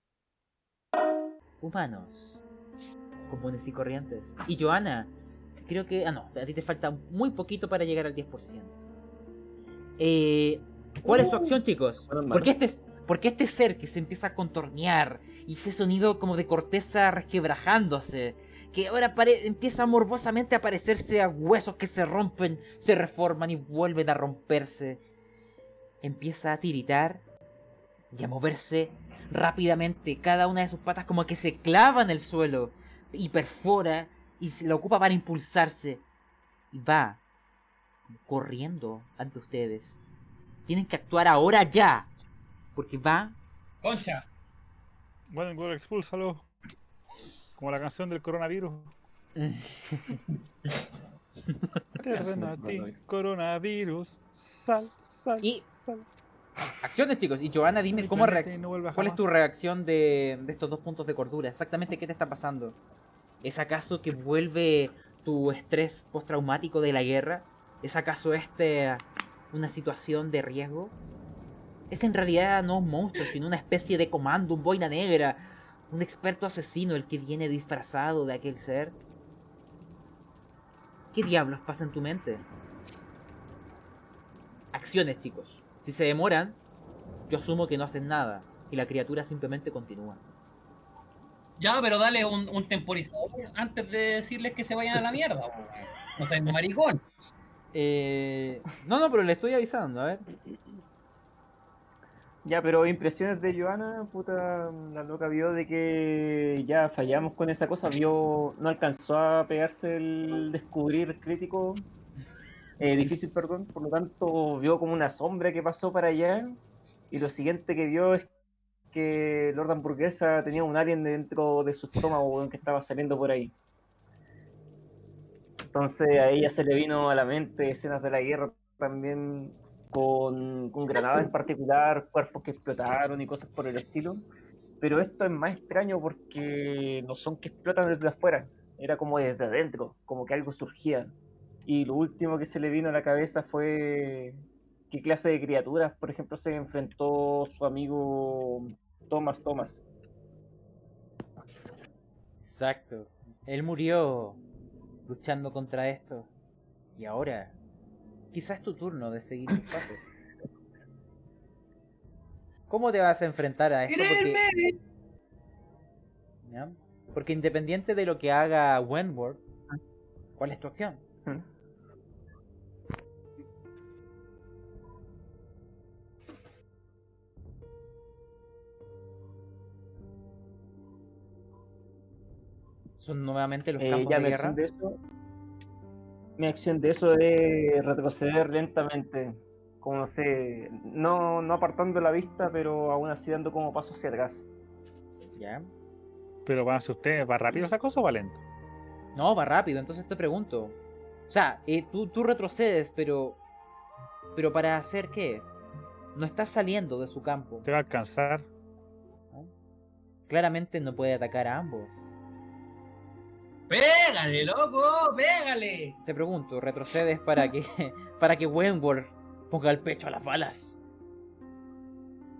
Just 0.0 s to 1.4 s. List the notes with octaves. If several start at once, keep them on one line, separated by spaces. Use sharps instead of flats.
D#4 F#4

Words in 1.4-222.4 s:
humanos. Comunes y corrientes. Y Joana, creo que... Ah, no, a ti te falta muy poquito para llegar al 10%. Eh, ¿Cuál es su acción, chicos? Porque este, es- porque este ser que se empieza a contornear y ese sonido como de corteza resquebrajándose, que ahora empieza morbosamente a parecerse a huesos que se rompen, se reforman y vuelven a romperse, empieza a tiritar y a moverse rápidamente. Cada una de sus patas como que se clava en el suelo y perfora y se la ocupa para impulsarse y va corriendo ante ustedes. Tienen que actuar ahora ya. Porque va. Concha. Bueno, expúlsalo. Como la canción del coronavirus. Te ordeno a ti, coronavirus. Sal, sal, Y- sal. Acciones, chicos. Y Johanna, dime cómo no ¿Cuál es tu reacción de, de estos dos puntos de cordura? Exactamente qué te está pasando. ¿Es acaso que vuelve tu estrés postraumático de la guerra? ¿Es acaso este una situación de riesgo? ¿Es en realidad no un monstruo, sino una especie de comando, un boina negra, un experto asesino el que viene disfrazado de aquel ser? ¿Qué diablos pasa en tu mente? Acciones, chicos. Si se demoran, yo asumo que no hacen nada y la criatura simplemente continúa. Ya, pero dale un, un temporizador antes de decirles que se vayan a la mierda. po. No seas maricón. Eh, no, no, pero le estoy avisando, a ver. Ya, pero impresiones de Joana, puta, la loca vio de que ya fallamos con esa cosa, vio, no alcanzó a pegarse el descubrir crítico, eh, difícil, perdón, por lo tanto vio como una sombra que pasó para allá, y lo siguiente que vio es que Lord Hamburguesa tenía un alien dentro de su estómago que estaba saliendo por ahí. Entonces a ella se le vino a la mente escenas de la guerra también con, granadas en particular, cuerpos que explotaron y cosas por el estilo. Pero esto es más extraño porque no son que explotan desde afuera, era como desde adentro, como que algo surgía. Y lo último que se le vino a la cabeza fue qué clase de criaturas, por ejemplo, se enfrentó su amigo Thomas Thomas. Exacto. Él murió luchando contra esto. Y ahora, quizás es tu turno de seguir tus pasos. ¿Cómo te vas a enfrentar a esto? Porque, ¿Ya? Porque independiente de lo que haga Wentworth, ¿cuál es tu acción? Son nuevamente los Eh, campos ya de guerra. acción de eso. Mi acción de eso es retroceder lentamente. Como no sé, no, no apartando la vista, pero aún así dando como pasos hacia atrás. ¿Ya? Pero van a ser ustedes, ¿va rápido esa cosa o va lento? No, va rápido, entonces te pregunto. O sea, eh, tú, tú retrocedes, pero. ¿Pero para hacer qué? No estás saliendo de su campo. ¿Te va a alcanzar? Claramente no puede atacar a ambos. Pégale, loco, pégale. Te pregunto, ¿retrocedes para que. para que Wentworth ponga el pecho a las balas?